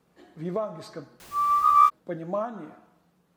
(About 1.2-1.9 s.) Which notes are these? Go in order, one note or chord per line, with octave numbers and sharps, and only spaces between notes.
D6
D#6
D6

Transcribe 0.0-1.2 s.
в евангельском